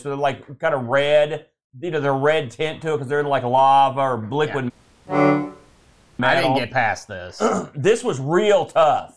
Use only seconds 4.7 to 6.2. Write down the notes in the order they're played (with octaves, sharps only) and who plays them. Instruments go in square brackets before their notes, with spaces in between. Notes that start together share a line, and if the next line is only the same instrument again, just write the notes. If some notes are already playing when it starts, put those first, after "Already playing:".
[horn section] G2 D3 F#3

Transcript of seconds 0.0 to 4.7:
They're like kind of red. You know, they're red tint to it because they're in like lava or liquid Yeah,